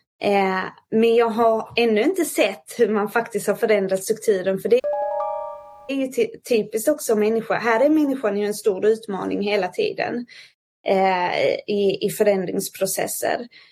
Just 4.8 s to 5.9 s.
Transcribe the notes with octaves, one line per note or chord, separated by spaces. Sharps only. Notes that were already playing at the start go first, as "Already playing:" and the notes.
D5
G#5
D#5
A#5
D6